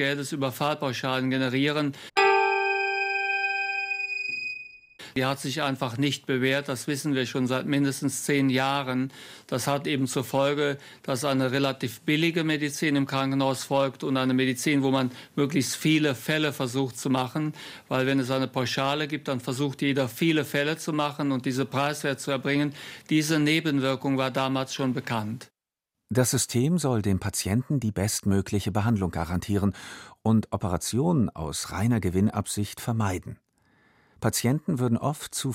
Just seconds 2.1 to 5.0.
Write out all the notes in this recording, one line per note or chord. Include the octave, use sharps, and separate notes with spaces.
G4 A4 G5 G#5 D#7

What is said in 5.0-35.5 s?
die hat sich einfach nicht bewährt. Das wissen wir schon seit mindestens zehn Jahren. Das hat eben zur Folge, dass eine relativ billige Medizin im Krankenhaus folgt und eine Medizin, wo man möglichst viele Fälle versucht zu machen. Weil wenn es eine Pauschale gibt, dann versucht jeder viele Fälle zu machen und diese preiswert zu erbringen. Diese Nebenwirkung war damals schon bekannt. Das System soll dem Patienten die bestmögliche Behandlung garantieren und Operationen aus reiner Gewinnabsicht vermeiden. Patienten würden oft zu